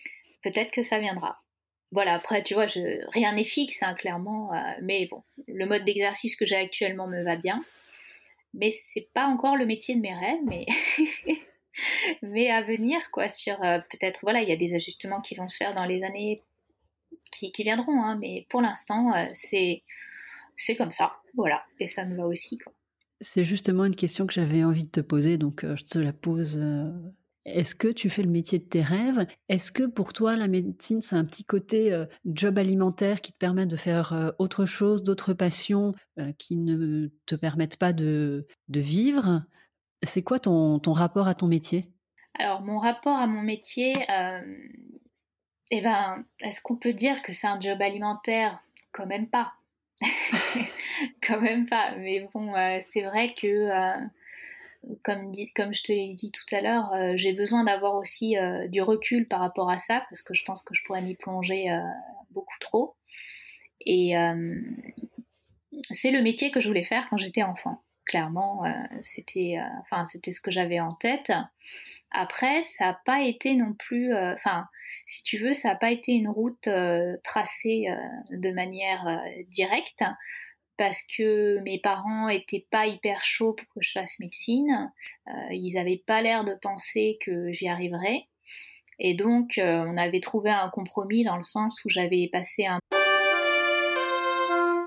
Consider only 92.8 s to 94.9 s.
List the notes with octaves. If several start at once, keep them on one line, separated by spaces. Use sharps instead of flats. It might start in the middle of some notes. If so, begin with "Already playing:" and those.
G4 D5
G4
G4
F4
D5
C5
F4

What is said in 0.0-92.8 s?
Peut-être que ça viendra. Voilà, après, tu vois, rien n'est fixe, hein, clairement, mais bon, le mode d'exercice que j'ai actuellement me va bien mais c'est pas encore le métier de mes rêves, mais mais à venir quoi. Sur euh, peut-être voilà, il y a des ajustements qui vont se faire dans les années qui, viendront, hein, mais pour l'instant euh, c'est c'est comme ça, voilà, et ça me va aussi quoi. C'est justement une question que j'avais envie de te poser, donc euh, je te la pose est-ce que tu fais le métier de tes rêves? Est-ce que pour toi la médecine c'est un petit côté euh, job alimentaire qui te permet de faire euh, autre chose, d'autres passions euh, qui ne te permettent pas de, de vivre? C'est quoi ton, ton rapport à ton métier? Alors mon rapport à mon métier, eh ben, est-ce qu'on peut dire que c'est un job alimentaire? Quand même pas. Quand même pas. Mais bon, c'est vrai que comme, je te l'ai dit tout à l'heure, euh, j'ai besoin d'avoir aussi euh, du recul par rapport à ça parce que je pense que je pourrais m'y plonger euh, beaucoup trop. Et c'est le métier que je voulais faire quand j'étais enfant. Clairement, c'était, c'était ce que j'avais en tête. Après, ça n'a pas été non plus, enfin, si tu veux, ça n'a pas été une route tracée de manière directe parce que mes parents étaient pas hyper chauds pour que je fasse médecine. Euh, ils avaient pas l'air de penser que j'y arriverais. Et donc, euh, on avait trouvé un compromis dans le sens où j'avais passé un